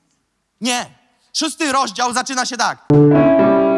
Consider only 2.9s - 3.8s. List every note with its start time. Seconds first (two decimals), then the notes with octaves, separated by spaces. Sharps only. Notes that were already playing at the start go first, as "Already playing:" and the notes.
Already playing: D3
3.11 C#4 E4
3.39 G3